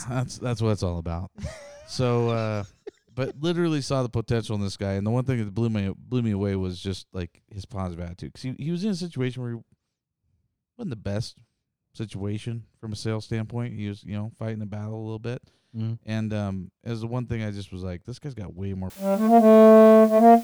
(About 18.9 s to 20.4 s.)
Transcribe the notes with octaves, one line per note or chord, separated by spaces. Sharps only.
G3
A3
A#3
A3
A3
A#3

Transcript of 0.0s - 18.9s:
That's that's what it's all about. So, uh, but literally saw the potential in this guy, and the one thing that blew me blew me away was just like his positive attitude. Because he, he was in a situation where he wasn't the best situation from a sales standpoint. He was you know fighting the battle a little bit, Mm. and um, as the one thing I just was like, this guy's got way more